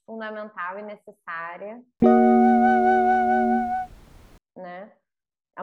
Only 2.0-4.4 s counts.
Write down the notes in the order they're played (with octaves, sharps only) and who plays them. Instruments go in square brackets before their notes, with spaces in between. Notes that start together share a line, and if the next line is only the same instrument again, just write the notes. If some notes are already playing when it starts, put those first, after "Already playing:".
[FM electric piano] A#3 F#4 D#5 [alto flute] F#5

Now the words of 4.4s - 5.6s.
né? A